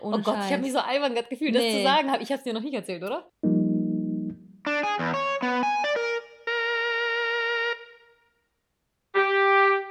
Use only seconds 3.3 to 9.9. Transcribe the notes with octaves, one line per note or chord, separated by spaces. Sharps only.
F3 G3 A#3 D#4
D4
G#4
E2
C#5
B3
G#5
D5
A#4
A#4
G4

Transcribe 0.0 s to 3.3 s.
Ohne oh Gott, Scheiß. ich habe mich so albern gerade gefühlt, nee. das zu sagen. Ich habe es dir noch nicht erzählt, oder?